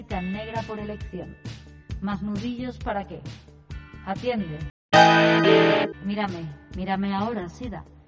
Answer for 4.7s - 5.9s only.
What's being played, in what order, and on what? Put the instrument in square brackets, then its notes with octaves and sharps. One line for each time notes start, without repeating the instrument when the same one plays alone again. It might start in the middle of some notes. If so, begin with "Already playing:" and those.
[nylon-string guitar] E3 [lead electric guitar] A3 B4 [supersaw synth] D#5 G6 [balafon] G5 G#5
[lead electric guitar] G#3 D4 [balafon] G4 A4